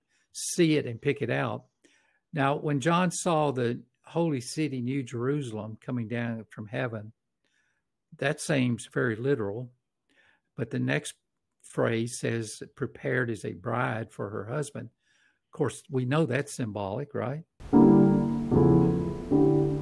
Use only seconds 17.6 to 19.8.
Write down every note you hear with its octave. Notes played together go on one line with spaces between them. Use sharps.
D3 G3 A#3 E4
E2 C#3 F3 A3 E4
D3 A3 E4 G4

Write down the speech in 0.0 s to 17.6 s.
see it and pick it out now when john saw the holy city new jerusalem coming down from heaven that seems very literal. But the next phrase says, prepared as a bride for her husband. Of course, we know that's symbolic, right?